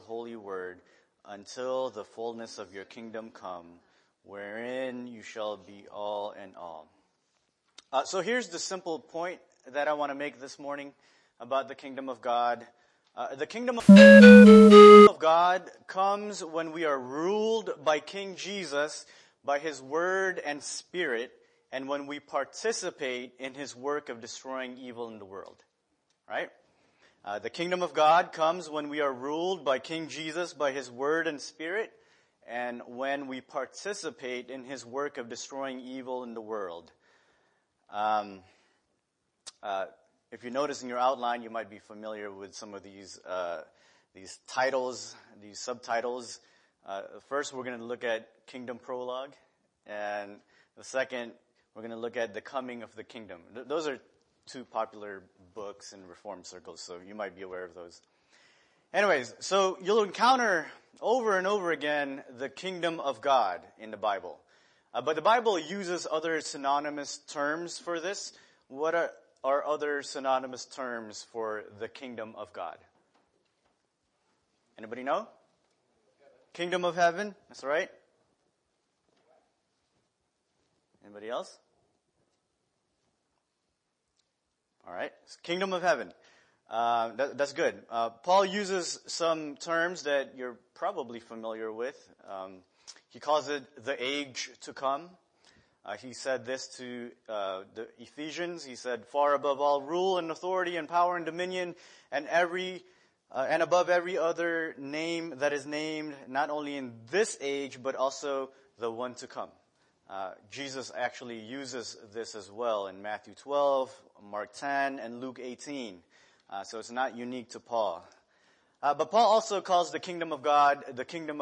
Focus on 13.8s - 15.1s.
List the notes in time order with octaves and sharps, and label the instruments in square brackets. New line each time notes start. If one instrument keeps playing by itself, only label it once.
[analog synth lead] G3
[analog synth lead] G#3 [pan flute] C#5
[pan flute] B4
A4
G#4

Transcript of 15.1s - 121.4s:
of God comes when we are ruled by King Jesus by His Word and Spirit and when we participate in His work of destroying evil in the world. Right? Uh, the kingdom of God comes when we are ruled by King Jesus by His Word and Spirit and when we participate in His work of destroying evil in the world. Um, uh, if you notice in your outline, you might be familiar with some of these uh, these titles, these subtitles. Uh, first, we're going to look at Kingdom Prologue, and the second, we're going to look at the coming of the kingdom. Th- those are two popular books in Reform circles, so you might be aware of those. Anyways, so you'll encounter over and over again the kingdom of God in the Bible. Uh, but the Bible uses other synonymous terms for this. What are, are other synonymous terms for the kingdom of God? Anybody know? Kingdom of heaven. That's right. Anybody else? All right. Kingdom of heaven. Uh, that, that's good. Uh, Paul uses some terms that you're probably familiar with. Um, he calls it the age to come. Uh, he said this to uh, the Ephesians. He said, "Far above all rule and authority and power and dominion and every uh, and above every other name that is named, not only in this age, but also the one to come. Uh, Jesus actually uses this as well in Matthew 12, Mark 10, and Luke 18. Uh, so it's not unique to Paul. Uh, but Paul also calls the kingdom of God the kingdom